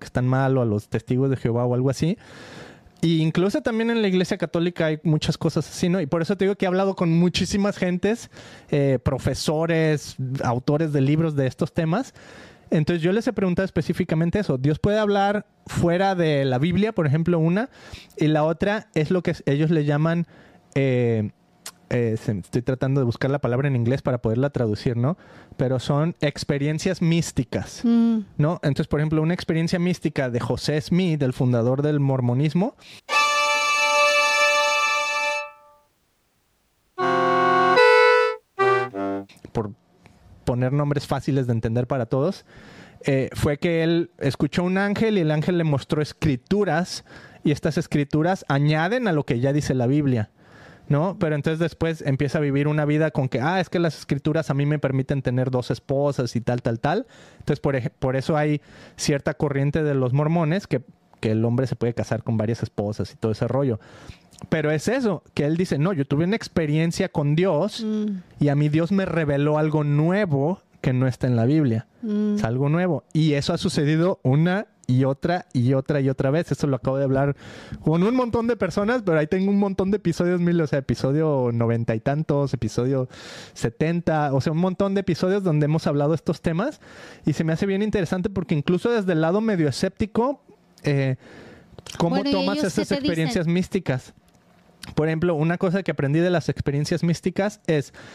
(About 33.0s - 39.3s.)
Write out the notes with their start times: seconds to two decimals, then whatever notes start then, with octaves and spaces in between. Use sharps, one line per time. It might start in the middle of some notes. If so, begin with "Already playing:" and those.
33.11 D5 A5 D6 E6
37.00 C3 F3 F#4
37.77 A4 B4
38.60 B2 G4
38.93 G2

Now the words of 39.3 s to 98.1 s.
por poner nombres fáciles de entender para todos, eh, fue que él escuchó un ángel y el ángel le mostró escrituras y estas escrituras añaden a lo que ya dice la Biblia. ¿No? Pero entonces después empieza a vivir una vida con que, ah, es que las escrituras a mí me permiten tener dos esposas y tal, tal, tal. Entonces, por, por eso hay cierta corriente de los mormones que, que el hombre se puede casar con varias esposas y todo ese rollo. Pero es eso, que él dice, no, yo tuve una experiencia con Dios mm, y a mí Dios me reveló algo nuevo que no está en la Biblia. mm. Es algo nuevo. Y eso ha sucedido una y otra y otra y otra vez. Eso lo acabo de hablar con un montón de personas, pero ahí tengo un montón de episodios mil, o sea, episodio noventa y tantos, episodio setenta, o sea, un montón de episodios donde hemos hablado estos temas y se me hace bien interesante porque incluso desde el lado medio escéptico, eh, ¿cómo Bueno, ¿y tomas esas experiencias dicen? místicas? Por ejemplo, una cosa que aprendí de las experiencias místicas es